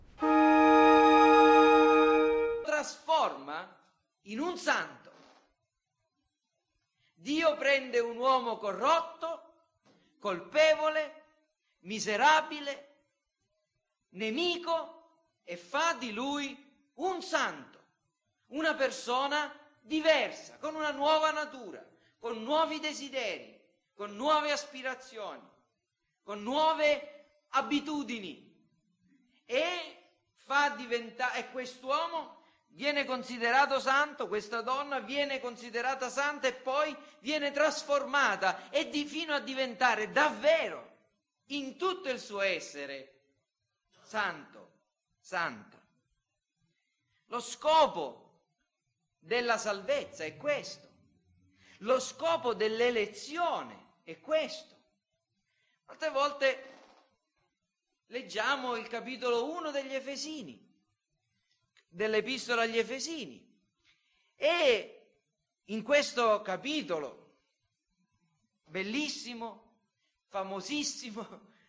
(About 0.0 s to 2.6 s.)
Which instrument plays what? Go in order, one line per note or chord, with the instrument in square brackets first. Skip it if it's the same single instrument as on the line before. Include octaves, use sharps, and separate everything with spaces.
[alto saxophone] D#4 [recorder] A#4 [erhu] G#5 [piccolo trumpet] D#6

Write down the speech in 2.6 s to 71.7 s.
trasforma in un santo. Dio prende un uomo corrotto, colpevole, miserabile, nemico e fa di lui un santo, una persona diversa, con una nuova natura, con nuovi desideri, con nuove aspirazioni con nuove abitudini e fa diventare, e quest'uomo viene considerato santo, questa donna viene considerata santa e poi viene trasformata e di, fino a diventare davvero in tutto il suo essere santo, santa. Lo scopo della salvezza è questo, lo scopo dell'elezione è questo. Altre volte leggiamo il capitolo 1 degli Efesini, dell'epistola agli Efesini, e in questo capitolo, bellissimo, famosissimo,